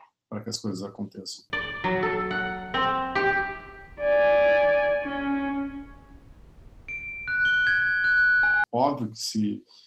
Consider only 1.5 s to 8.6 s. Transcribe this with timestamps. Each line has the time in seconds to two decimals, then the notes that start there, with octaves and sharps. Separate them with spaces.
1.53 D5
1.84 F#3
2.03 A4
2.31 F#5
2.74 C4
3.15 G4
4.00 D5 G#5
5.04 C#4
6.88 D7
7.28 F#6
7.45 G7
7.67 G#6
8.04 F#6
8.43 G#5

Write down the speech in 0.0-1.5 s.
para que as coisas aconteçam.